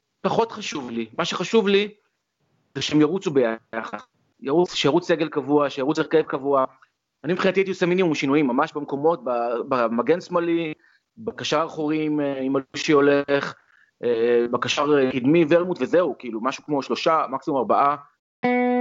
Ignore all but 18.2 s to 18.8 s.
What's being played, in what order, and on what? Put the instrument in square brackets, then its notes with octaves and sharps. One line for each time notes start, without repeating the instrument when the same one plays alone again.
[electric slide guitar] B3